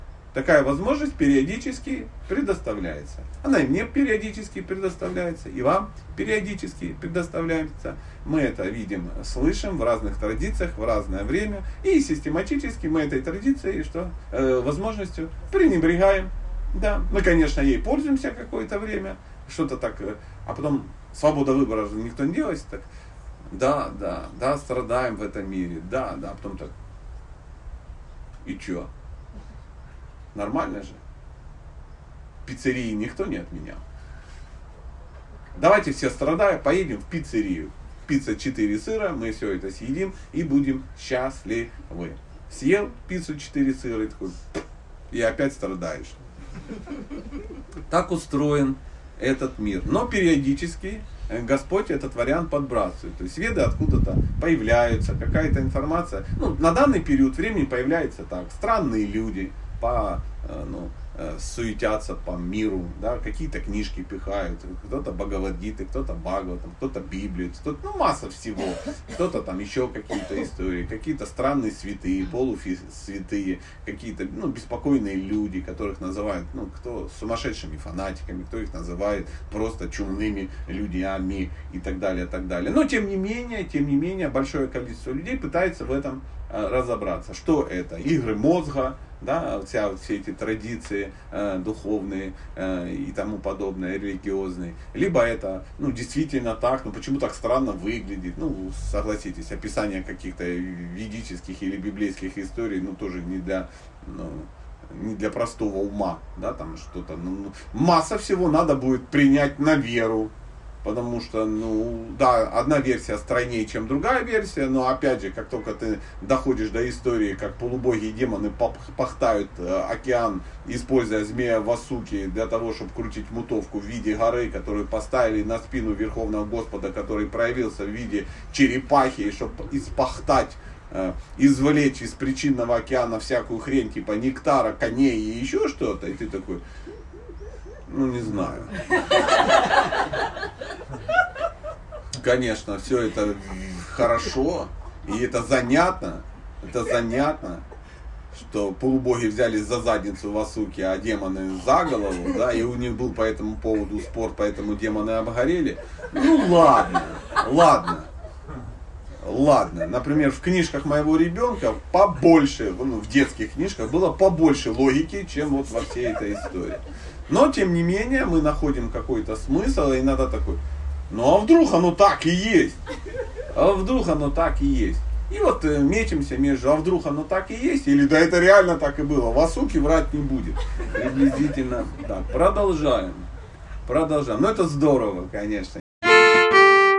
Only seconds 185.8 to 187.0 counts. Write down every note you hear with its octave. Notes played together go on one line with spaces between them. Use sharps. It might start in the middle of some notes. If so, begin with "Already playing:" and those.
F4 A4
G4